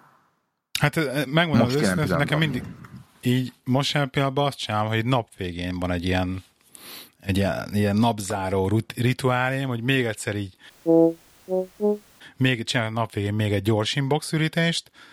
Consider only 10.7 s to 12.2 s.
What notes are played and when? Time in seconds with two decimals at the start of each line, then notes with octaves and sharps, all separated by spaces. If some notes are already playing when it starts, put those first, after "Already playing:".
10.87 E3
11.50 F#3
11.82 G#3